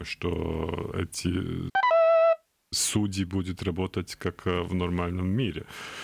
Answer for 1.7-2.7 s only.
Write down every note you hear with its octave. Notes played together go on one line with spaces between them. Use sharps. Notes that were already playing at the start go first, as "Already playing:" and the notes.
G5
B5
E5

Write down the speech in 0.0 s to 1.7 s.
что эти